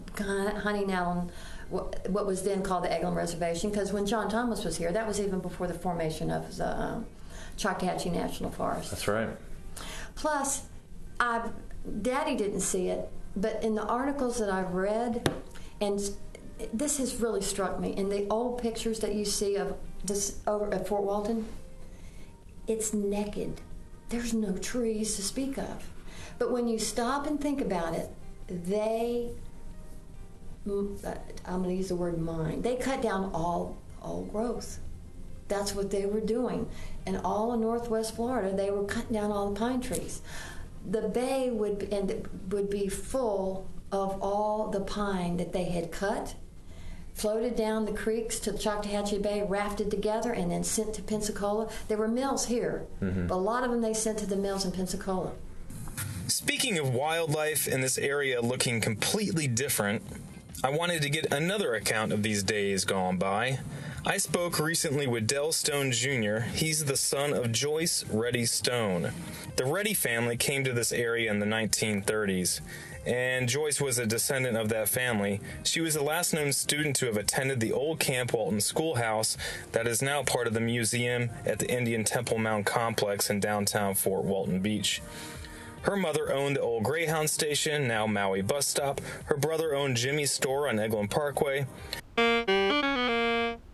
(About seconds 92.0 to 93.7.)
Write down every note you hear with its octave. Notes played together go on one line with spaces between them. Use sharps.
A#3
G3
D4
C#4
B3
A#3